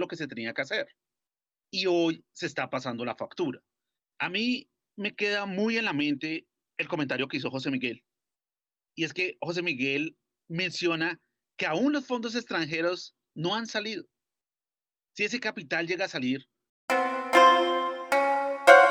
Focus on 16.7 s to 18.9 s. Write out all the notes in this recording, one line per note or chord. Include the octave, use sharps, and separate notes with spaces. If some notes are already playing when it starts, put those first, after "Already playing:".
B3 C4
C4 F4 C5
C#4
C5 C#5 F5 F#5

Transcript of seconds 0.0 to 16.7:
lo que se tenía que hacer. Y hoy se está pasando la factura. A mí me queda muy en la mente el comentario que hizo José Miguel. Y es que José Miguel menciona que aún los fondos extranjeros no han salido. Si ese capital llega a salir,